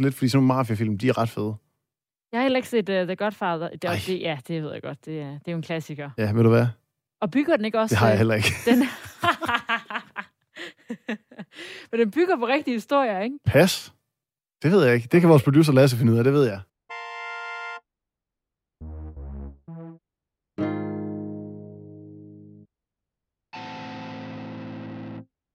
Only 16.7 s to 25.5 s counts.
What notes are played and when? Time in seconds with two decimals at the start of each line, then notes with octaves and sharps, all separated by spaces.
16.90 A#4 F5 A5 C6
18.81 D#2
19.16 C#2
19.68 E3
20.58 G#2 D#3 F4
23.54 A2 E3 C4 F#5 A5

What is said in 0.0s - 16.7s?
så lidt, fordi sådan nogle mafiafilm, de er ret fede. Jeg har heller ikke set uh, The Godfather. Det, det, ja, det ved jeg godt. Det er, det er jo en klassiker. Ja, ved du hvad? Og bygger den ikke også... Det har jeg heller ikke. Den... Men den bygger på rigtige historier, ikke? Pas. Det ved jeg ikke. Det kan vores producer Lasse finde ud af, det ved jeg.